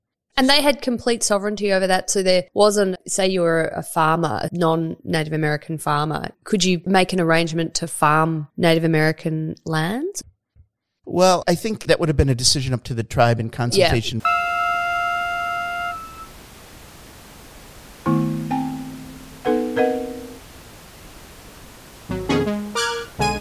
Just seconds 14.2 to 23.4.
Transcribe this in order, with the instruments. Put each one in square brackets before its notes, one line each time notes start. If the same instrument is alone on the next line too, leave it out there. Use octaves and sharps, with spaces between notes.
[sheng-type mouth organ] F5 [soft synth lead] E6
[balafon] D#3 A3 B3 E4
C4 G5 G#5
B3 D#4 A4 B4 F#5
C4 A#4 B4 D#5 F#5
[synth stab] G#1 F#3
F2 B2 D#3 C#4 G#4
G#3
A#4 D6 F6 F#6 G#6
B1 D3 G#3 G#5 D#7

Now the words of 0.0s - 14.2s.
And they had complete sovereignty over that. So there wasn't, say you were a farmer, a non-Native American farmer. Could you make an arrangement to farm Native American lands? Well, I think that would have been a decision up to the tribe in consultation